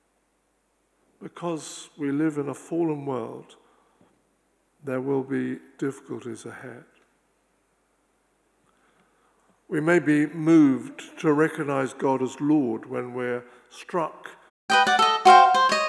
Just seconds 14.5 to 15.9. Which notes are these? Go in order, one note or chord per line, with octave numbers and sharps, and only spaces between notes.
B4 D#5 G5
D5 F#5
A4 D#5
F#4 C5 F5 G5
C5
C#5 D#5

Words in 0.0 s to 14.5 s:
because we live in a fallen world, there will be difficulties ahead. We may be moved to recognize God as Lord when we're struck